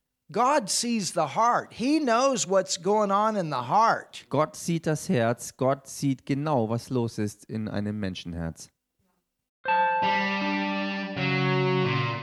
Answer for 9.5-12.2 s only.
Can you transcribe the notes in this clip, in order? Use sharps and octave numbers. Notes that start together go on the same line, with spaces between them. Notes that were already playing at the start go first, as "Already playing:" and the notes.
C5 A5
G3
D4
C#3 F#3
A#2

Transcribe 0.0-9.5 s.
God sees the heart. He knows what's going on in the heart. Gott sieht das Herz, Gott sieht genau, was los ist in einem Menschenherz.